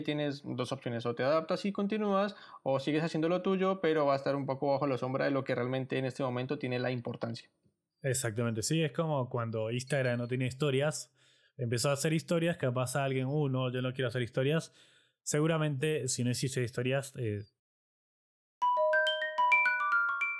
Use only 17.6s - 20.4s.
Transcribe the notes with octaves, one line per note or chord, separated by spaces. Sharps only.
B5
D#5
G6
G7
A#6
B5
D7
F#6
D6
F6
C#6
D7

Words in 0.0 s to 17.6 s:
tienes dos opciones, o te adaptas y continúas, o sigues haciendo lo tuyo, pero va a estar un poco bajo la sombra de lo que realmente en este momento tiene la importancia. Exactamente, sí, es como cuando Instagram no tiene historias, empezó a hacer historias, capaz a alguien, uh, yo no quiero hacer historias, seguramente si no hiciste historias, eh,